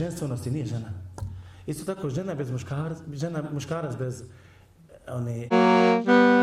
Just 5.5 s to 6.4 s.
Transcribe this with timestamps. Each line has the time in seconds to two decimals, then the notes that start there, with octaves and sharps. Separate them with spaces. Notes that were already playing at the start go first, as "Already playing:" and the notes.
Already playing: F#3 A#3
6.05 G3 B3